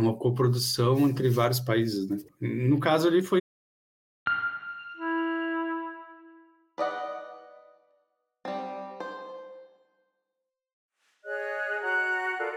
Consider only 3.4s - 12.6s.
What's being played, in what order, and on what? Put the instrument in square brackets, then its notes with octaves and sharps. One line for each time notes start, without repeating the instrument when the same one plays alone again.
[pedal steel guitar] F6
[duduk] E4
[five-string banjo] B4 D5 D#5 F#5
G3 C4
C5
[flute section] G#4 C#5 D#5 F#6
F#4 F#5 A#5 F#6
F4 A4 A#4 D5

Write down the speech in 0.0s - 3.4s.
uma coprodução entre vários países, né. No caso ali foi